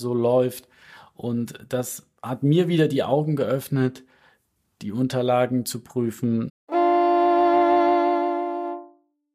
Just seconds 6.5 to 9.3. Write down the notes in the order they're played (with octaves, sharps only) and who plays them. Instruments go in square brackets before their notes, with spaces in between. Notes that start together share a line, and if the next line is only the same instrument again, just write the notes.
[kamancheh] D4 F4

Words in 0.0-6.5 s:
so läuft. Und das hat mir wieder die Augen geöffnet, die Unterlagen zu prüfen,